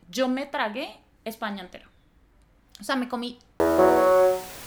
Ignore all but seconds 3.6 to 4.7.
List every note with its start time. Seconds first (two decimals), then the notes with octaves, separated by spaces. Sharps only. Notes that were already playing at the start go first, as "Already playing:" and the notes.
Already playing: E2
3.78 F#3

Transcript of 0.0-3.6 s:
Yo me tragué España entera. O sea, me comí